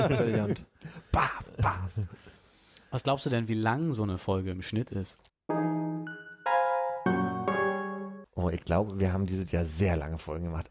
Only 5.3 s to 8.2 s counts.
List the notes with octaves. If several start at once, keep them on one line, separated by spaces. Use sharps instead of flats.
E3 F3 D#4 G#4
F#6
C5 F5 G#5 A#5 B5
F#2 A#2 F#3 F#5 C#6 G6
G3 G#4 C#5 C#6 G#6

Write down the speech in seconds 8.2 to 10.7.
Oh, ich glaube, wir haben dieses Jahr sehr lange Folgen gemacht.